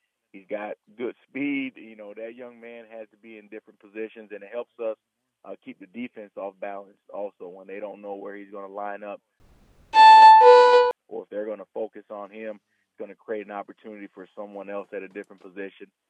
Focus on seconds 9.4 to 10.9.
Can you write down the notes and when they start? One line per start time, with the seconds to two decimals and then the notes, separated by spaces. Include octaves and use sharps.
9.95 A5
10.42 B4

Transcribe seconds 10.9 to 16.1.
or if they're going to focus on him it's going to create an opportunity for someone else at a different position.